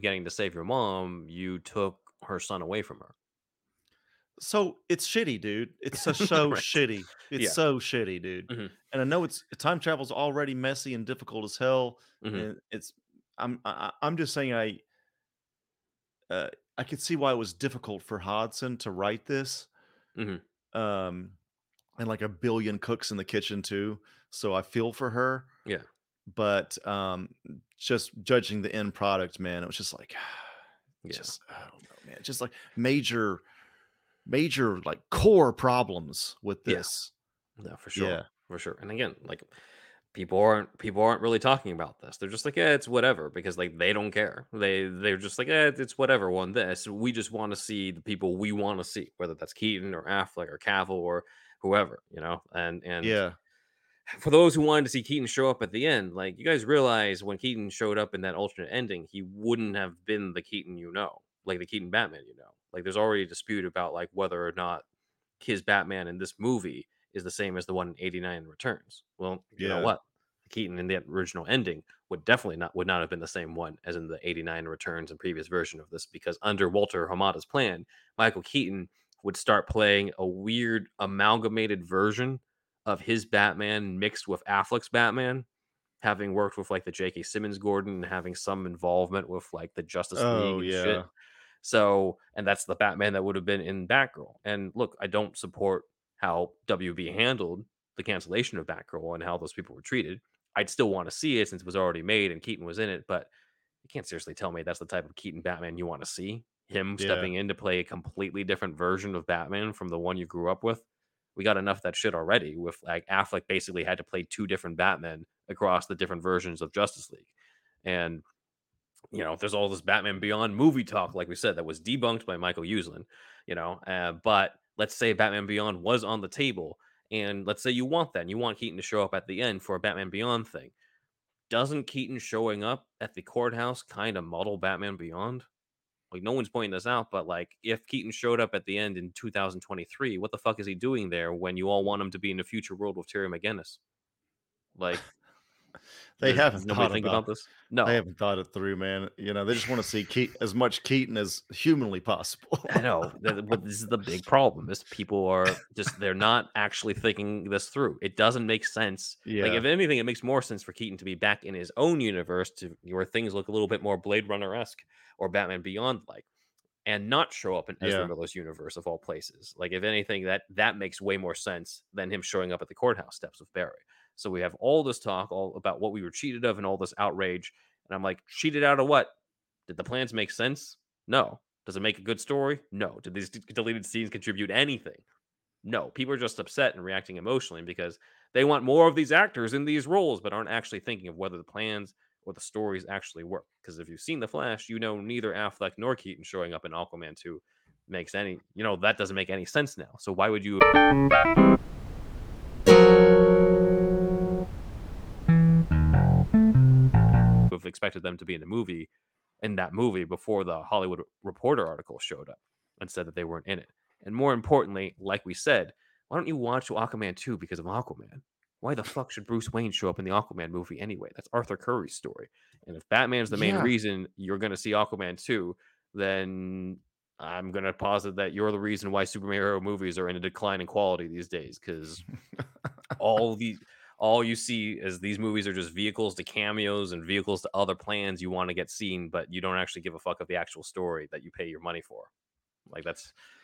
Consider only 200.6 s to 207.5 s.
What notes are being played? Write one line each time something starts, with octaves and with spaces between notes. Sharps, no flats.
A4 A#4 D5
D4 A4 G5
C#3
C#5 D#5 F5 G5
E4
E3 G3 G#3 C4
F3 F#3 F#4 A#4 C#5
E3
D#2
F1
A3
C3
A1
A#1